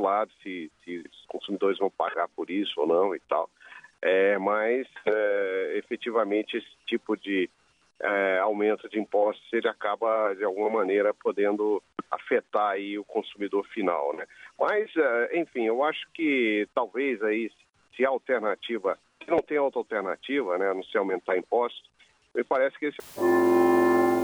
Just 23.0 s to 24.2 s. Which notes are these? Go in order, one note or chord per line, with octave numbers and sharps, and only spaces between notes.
A2 G3 C4 F4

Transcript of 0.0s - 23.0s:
lado, se, se os consumidores vão pagar por isso ou não e tal. É, mas é, efetivamente esse tipo de é, aumento de impostos ele acaba de alguma maneira podendo afetar aí o consumidor final, né? Mas, é, enfim, eu acho que talvez aí, se a alternativa, se não tem outra alternativa, né, a não se aumentar impostos, me parece que esse